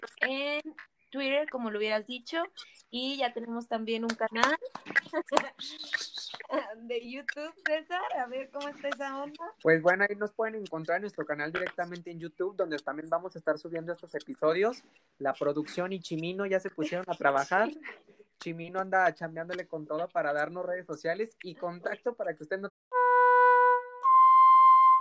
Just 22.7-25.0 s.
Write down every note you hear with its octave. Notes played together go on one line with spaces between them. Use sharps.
B4
C6